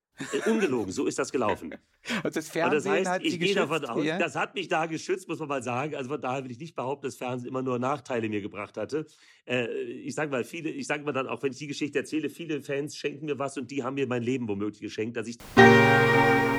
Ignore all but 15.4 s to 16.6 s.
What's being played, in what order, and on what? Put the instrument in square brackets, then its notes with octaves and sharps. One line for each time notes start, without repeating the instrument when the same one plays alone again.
[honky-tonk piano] A#2 G4 A#6 [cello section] C#3 A#4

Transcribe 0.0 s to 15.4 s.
Äh, ungelogen, so ist das gelaufen. Und das Fernsehen und das heißt, hat ich gehe davon aus, ja? das hat mich da geschützt, muss man mal sagen. Also von daher will ich nicht behaupten, dass Fernsehen immer nur Nachteile mir gebracht hatte. Äh, ich sage mal, viele, ich sage mal dann auch, wenn ich die Geschichte erzähle, viele Fans schenken mir was und die haben mir mein Leben womöglich geschenkt, dass ich